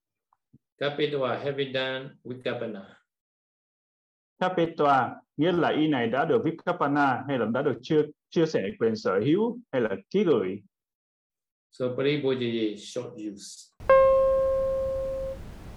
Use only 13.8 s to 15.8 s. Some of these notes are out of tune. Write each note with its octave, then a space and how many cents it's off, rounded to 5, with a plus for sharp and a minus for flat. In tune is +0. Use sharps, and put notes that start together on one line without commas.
C5 +35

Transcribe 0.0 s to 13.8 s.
Kapitwa Havidan Vikapana. Kapitwa nghĩa là y này đã được Vikapana hay là đã được chia chia sẻ quyền sở hữu hay là ký gửi. So Paripujaye short use.